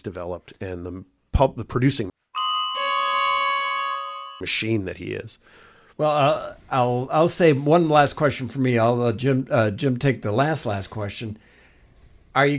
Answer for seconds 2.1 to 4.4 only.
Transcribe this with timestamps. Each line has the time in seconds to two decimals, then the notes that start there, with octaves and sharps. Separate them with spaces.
2.35 C6 C#6 D#6 F#7
2.77 C#5